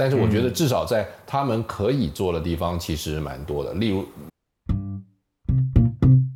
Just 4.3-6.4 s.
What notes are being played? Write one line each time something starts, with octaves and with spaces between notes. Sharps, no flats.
G2
C3
A#2
C3